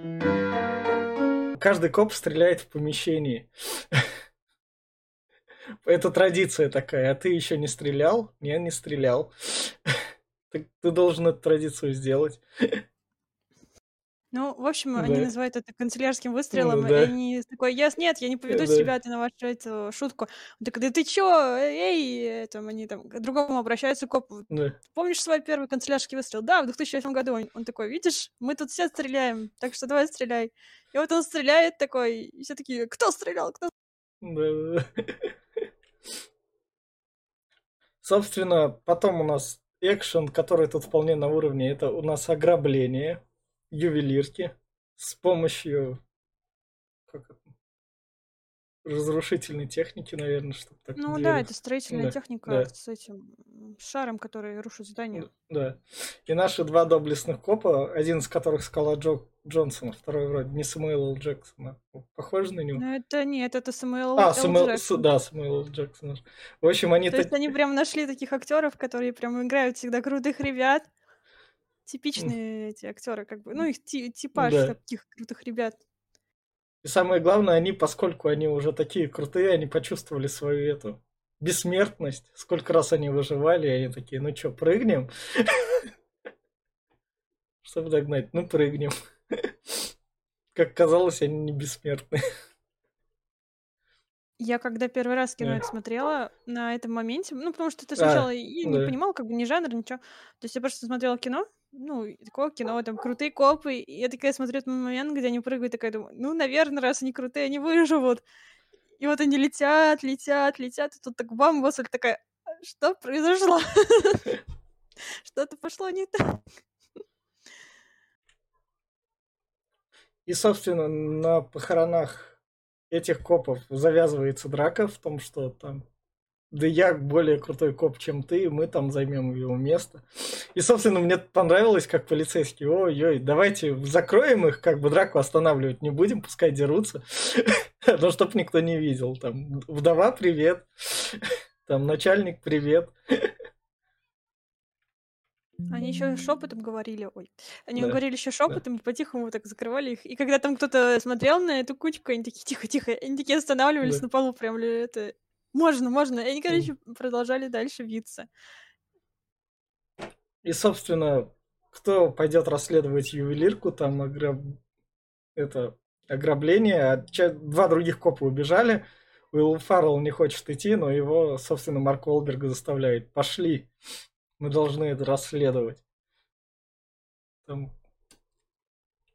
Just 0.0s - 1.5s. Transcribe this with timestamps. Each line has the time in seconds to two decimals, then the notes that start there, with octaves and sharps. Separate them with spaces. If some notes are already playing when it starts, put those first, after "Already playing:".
Already playing: E3
0.21 G2 B4
0.52 A#3
0.84 A#3 A#4
1.16 C#4